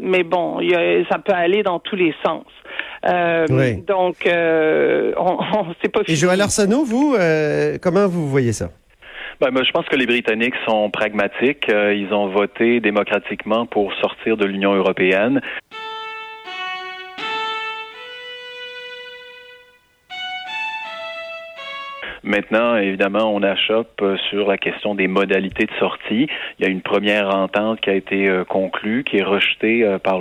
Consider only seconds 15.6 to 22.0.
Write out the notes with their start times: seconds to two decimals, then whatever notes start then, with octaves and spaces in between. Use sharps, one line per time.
15.71 A4
16.45 F#4
17.18 A4
17.92 B4
20.10 F#5
20.47 A5
20.84 E5
21.56 C#5